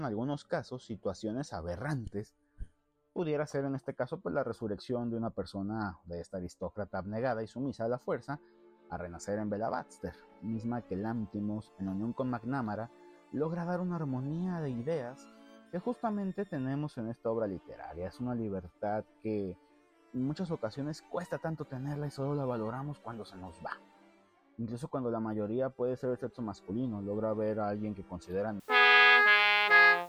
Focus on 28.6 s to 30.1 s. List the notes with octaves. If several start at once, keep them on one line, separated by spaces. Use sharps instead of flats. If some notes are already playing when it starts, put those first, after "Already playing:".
B3 G#4
G#3
F3 G#4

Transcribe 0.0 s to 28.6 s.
algunos casos situaciones aberrantes. Pudiera ser en este caso pues la resurrección de una persona de esta aristócrata abnegada y sumisa a la fuerza a renacer en Bella Baxter, misma que Lantimos, en unión con McNamara, logra dar una armonía de ideas que justamente tenemos en esta obra literaria. Es una libertad que en muchas ocasiones cuesta tanto tenerla y solo la valoramos cuando se nos va. Incluso cuando la mayoría puede ser el sexo masculino, logra ver a alguien que consideran